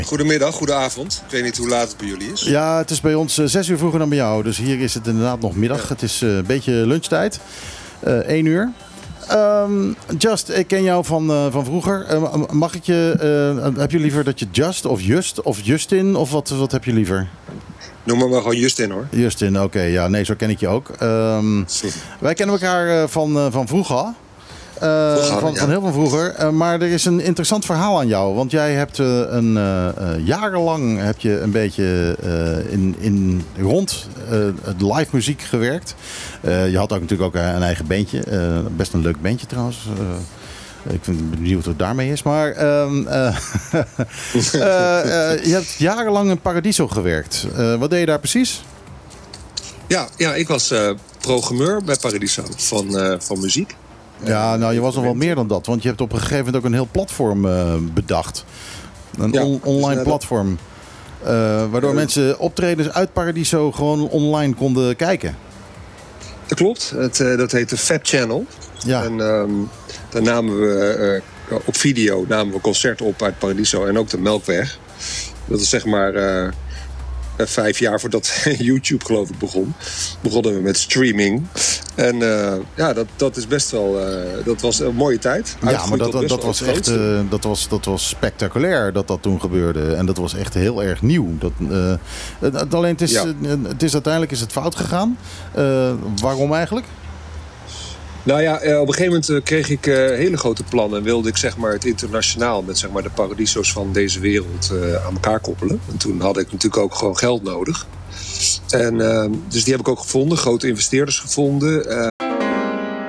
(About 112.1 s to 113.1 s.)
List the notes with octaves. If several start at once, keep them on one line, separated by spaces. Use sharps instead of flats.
C4 E4
A#3 C#4
G#3 C4
G3 A#3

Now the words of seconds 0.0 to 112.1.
Goedemiddag, goedavond. Ik weet niet hoe laat het bij jullie is. Ja, het is bij ons zes uur vroeger dan bij jou. Dus hier is het inderdaad nog middag. Het is een beetje lunchtijd. Eh 1 uur. Ehm, Just, ik ken jou van, eh, van vroeger. Eh, mag ik je... eh, heb je liever dat je Just of Just of Justin? Of wat, wat heb je liever? Noem me maar gewoon Justin hoor. Justin, oké. ja, nee, zo ken ik je ook. Ehm, wij kennen elkaar eh, van, eh, van vroeger. Eh, van, van heel van vroeger. Eh, maar er is een interessant verhaal aan jou. Want jij hebt eh, een, jarenlang heb je een beetje in, in, rond het live muziek gewerkt. Je had ook natuurlijk ook een eigen bandje. Best een leuk bandje trouwens. Ik ben benieuwd hoe het daarmee is. Maar ehm, eh, eh, eh, je hebt jarenlang in Paradiso gewerkt. Wat deed je daar precies? Ja, ja ik was programmeur bij Paradiso van, van muziek. Ja, nou, je was nog wel meer dan dat. Want je hebt op een gegeven moment ook een heel platform eh, bedacht. Een Ja, on- dus online net- platform. Eh, waardoor Eh, mensen optredens uit Paradiso gewoon online konden kijken. Dat klopt. Het, eh, dat heette Fab Channel. Ja, En ehm, daar namen we eh, op video namen we concerten op uit Paradiso en ook de Melkweg. Dat is zeg maar eh, eh, vijf jaar voordat YouTube geloof ik begon. Begonnen we met streaming. En eh, ja, dat, dat is best wel. eh, dat was een mooie tijd. ja maar dat, dat, was echt eh, dat was, dat was spectaculair dat dat toen gebeurde. En dat was echt heel erg nieuw. Dat, eh, alleen het is, Ja. eh, het is uiteindelijk is het fout gegaan. Eh, waarom eigenlijk? Nou ja, eh, op een gegeven moment eh, kreeg ik eh, hele grote plannen. En wilde ik zeg maar, het internationaal met zeg maar, de paradiso's van deze wereld aan elkaar koppelen. En toen had ik natuurlijk ook gewoon geld nodig. En, ehm, dus die heb ik ook gevonden, grote investeerders gevonden.